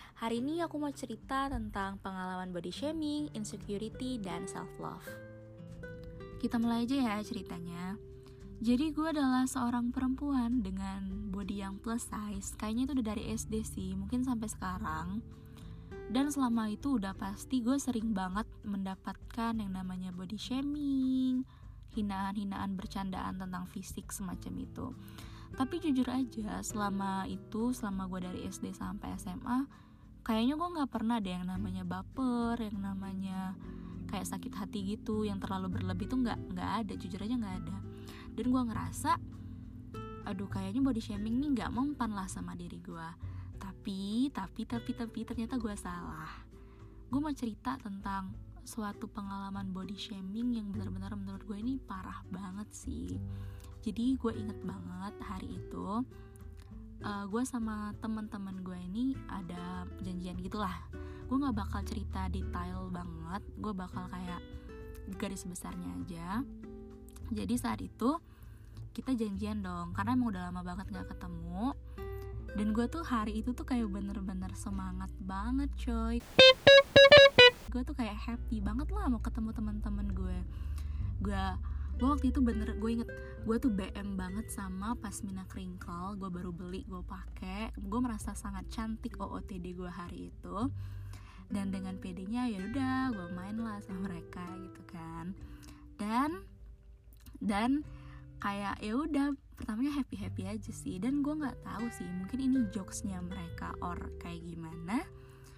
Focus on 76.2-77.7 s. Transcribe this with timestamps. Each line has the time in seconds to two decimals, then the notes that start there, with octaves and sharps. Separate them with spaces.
76.39 C5
76.67 C#5
76.96 C#5
77.12 D5
77.18 C#5
77.39 B4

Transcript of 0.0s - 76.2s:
Hari ini aku mau cerita tentang pengalaman body shaming, insecurity, dan self love. Kita mulai aja ya ceritanya. Jadi gue adalah seorang perempuan dengan body yang plus size. Kayaknya itu udah dari SD sih, mungkin sampai sekarang. Dan selama itu udah pasti gue sering banget mendapatkan yang namanya body shaming Hinaan-hinaan bercandaan tentang fisik semacam itu. Tapi jujur aja selama itu, selama gue dari SD sampai SMA Kayaknya gue gak pernah ada yang namanya baper, yang namanya kayak sakit hati gitu Yang terlalu berlebih tuh gak, gak ada, jujur aja gak ada dan gue ngerasa aduh kayaknya body shaming nih nggak mempan lah sama diri gue tapi tapi tapi tapi ternyata gue salah. Gue mau cerita tentang suatu pengalaman body shaming yang benar-benar menurut gue ini parah banget sih. Jadi gue inget banget hari itu uh, eh, gue sama teman-teman gue ini ada janjian gitulah. Gue nggak bakal cerita detail banget gue bakal kayak garis besarnya aja jadi saat itu kita janjian dong karena emang udah lama banget gak ketemu. Dan gue tuh hari itu tuh kayak bener-bener semangat banget coy.